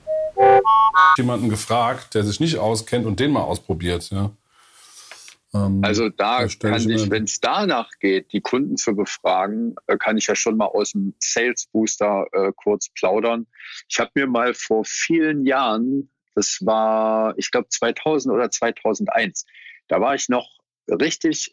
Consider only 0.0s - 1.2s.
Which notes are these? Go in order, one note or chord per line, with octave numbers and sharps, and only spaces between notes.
D#5
G4 B4 C5 G5
A5 C#6
A#5 C#6 D#6 F#6